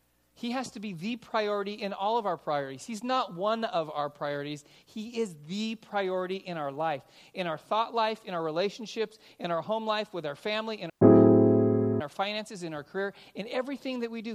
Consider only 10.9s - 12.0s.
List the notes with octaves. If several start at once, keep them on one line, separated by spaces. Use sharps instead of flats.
A2 F#3 C4 E4 G#4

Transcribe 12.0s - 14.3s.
our finances, in our career, in everything that we do.